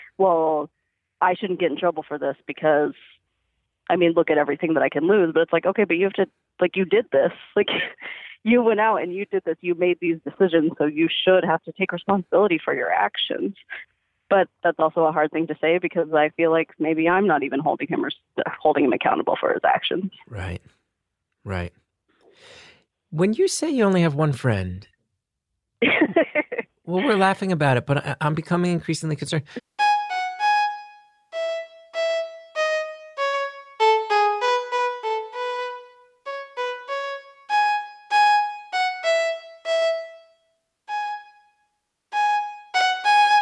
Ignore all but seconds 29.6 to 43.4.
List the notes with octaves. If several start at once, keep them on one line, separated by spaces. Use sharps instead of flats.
G#5
F#5
G#5
E5
E5
D#5
C#5
A4
G#4
B4
B4
A4
B4
C#5
B4
C#5
G#5
G#5
F#5
E5
E5
G#5
G#5
F#5
G#5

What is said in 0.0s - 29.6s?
well, I shouldn't get in trouble for this because, I mean, look at everything that I can lose. But it's like, okay, but you have to, like, you did this. Like, you went out and you did this. You made these decisions, so you should have to take responsibility for your actions. But that's also a hard thing to say because I feel like maybe I'm not even holding him or holding him accountable for his actions. Right. Right. When you say you only have one friend, well, we're laughing about it, but I, I'm becoming increasingly concerned.